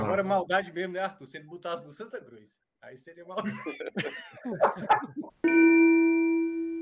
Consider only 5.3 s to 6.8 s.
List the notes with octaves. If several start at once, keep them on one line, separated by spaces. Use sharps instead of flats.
E4 D7